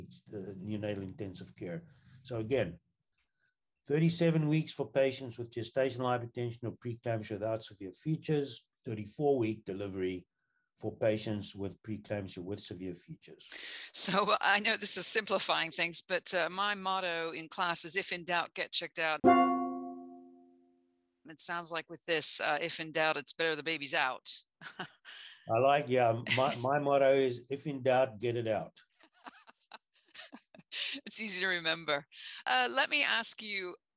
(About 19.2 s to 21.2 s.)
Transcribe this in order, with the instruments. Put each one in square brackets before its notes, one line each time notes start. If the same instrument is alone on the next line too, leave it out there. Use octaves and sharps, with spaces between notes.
[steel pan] C4 F4 F#4 F5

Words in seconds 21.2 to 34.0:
And it sounds like with this, uh, if in doubt, it's better the baby's out. I like, yeah, my, my motto is if in doubt, get it out. it's easy to remember. Uh, let me ask you